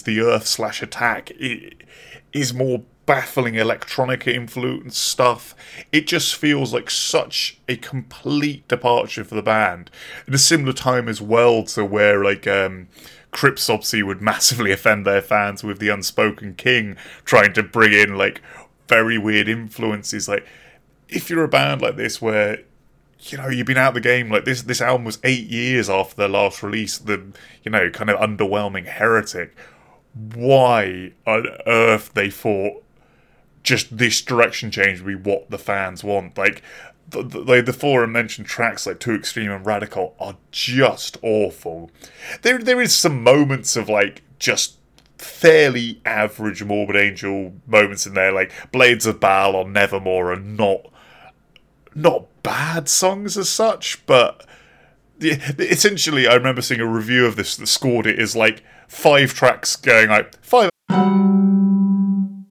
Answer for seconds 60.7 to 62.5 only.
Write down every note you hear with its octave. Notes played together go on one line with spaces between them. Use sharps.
F#3 G3 F#5